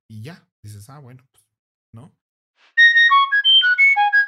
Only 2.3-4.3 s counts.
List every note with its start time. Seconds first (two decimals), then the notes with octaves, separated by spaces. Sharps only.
2.78 A#6
2.95 A#6
3.10 C#6
3.32 G#6
3.44 G7
3.62 F#6
3.78 C#7
3.96 G#5
4.12 G#6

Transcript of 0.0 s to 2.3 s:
Y ya, dices, ah, bueno, pues, ¿no?